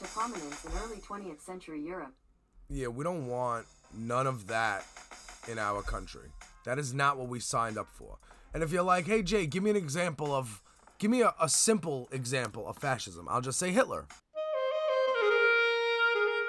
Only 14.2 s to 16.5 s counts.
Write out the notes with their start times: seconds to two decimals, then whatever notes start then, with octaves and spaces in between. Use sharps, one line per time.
14.36 D#5
14.54 C5
14.72 D#5
14.89 C5
15.07 C5
15.15 A#4
15.22 G#4
15.31 A#4
16.15 G#4
16.28 A#4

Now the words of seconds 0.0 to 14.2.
to prominence in early 20th century Europe. Yeah, we don't want none of that in our country. That is not what we signed up for. And if you're like, hey Jay, give me an example of give me a, a simple example of fascism, I'll just say Hitler.